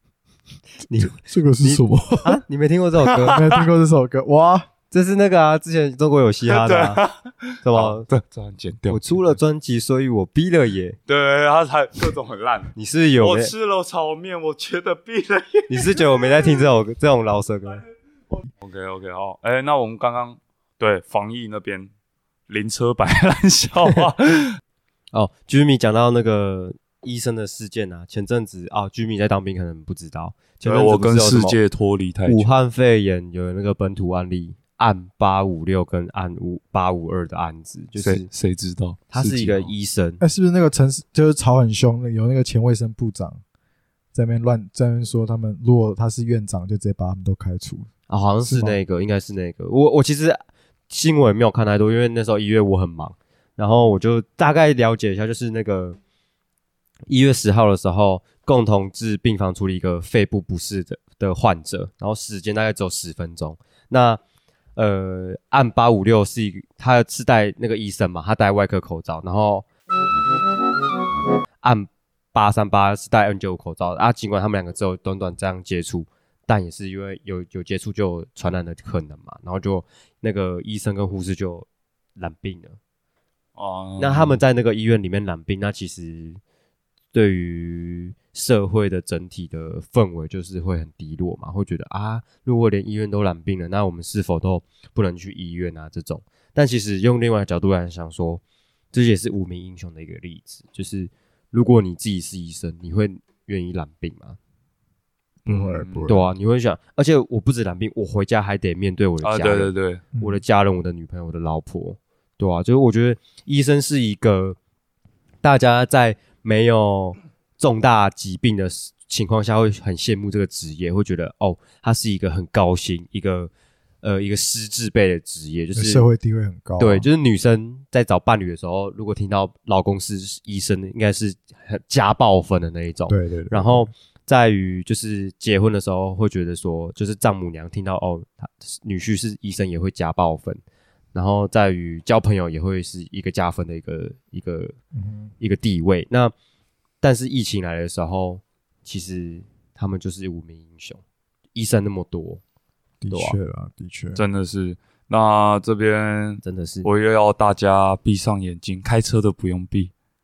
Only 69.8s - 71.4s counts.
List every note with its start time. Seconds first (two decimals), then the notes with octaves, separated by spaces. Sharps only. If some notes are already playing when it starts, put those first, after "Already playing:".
69.90 C#3 F#3 E6
70.06 D2
70.23 C3 D#3
70.40 G3
70.56 A#3 C#4 F#4
70.73 C#3 F6
70.81 D#6
70.89 F#3 B3 D6
70.98 C#6
71.06 D2
71.22 C#3 F3 G#3 B3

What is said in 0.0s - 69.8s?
你这个是什么啊？你没听过这首歌？没听过这首歌？哇！这是那个啊，之前中国有嘻哈的，什么？对，这样剪掉。我出了专辑，所以我逼了耶。对，他才各种很烂。你是有？我吃了炒面，我觉得逼了耶。你是觉得我没在听这种 这种老舌歌？OK OK，好。哎，那我们刚刚对防疫那边灵车摆烂笑话。哦，Jimmy 讲到那个 医生的事件啊，前阵子啊，Jimmy 在当兵，可能不知道。前阵我跟世界脱离太久。武汉肺炎有那个本土案例。案八五六跟案五八五二的案子，就是谁知道？他是一个医生，哎，是不是那个城市就是吵很凶？有那个前卫生部长在那边乱在那边说，他们如果他是院长，就直接把他们都开除啊？好像是那个，应该是那个。我我其实新闻没有看太多，因为那时候一月我很忙，然后我就大概了解一下，就是那个一月十号的时候，共同治病房处理一个肺部不适的的患者，然后时间大概只有十分钟，那。呃，按八五六是一，他是戴那个医生嘛，他戴外科口罩，然后